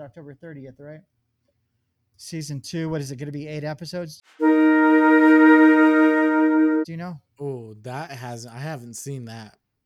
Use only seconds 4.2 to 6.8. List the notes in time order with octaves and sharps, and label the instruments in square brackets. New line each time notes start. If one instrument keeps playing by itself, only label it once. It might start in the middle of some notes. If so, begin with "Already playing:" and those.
[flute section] D#4 A#4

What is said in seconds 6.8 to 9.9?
Do you know? Oh, that has I haven't seen that.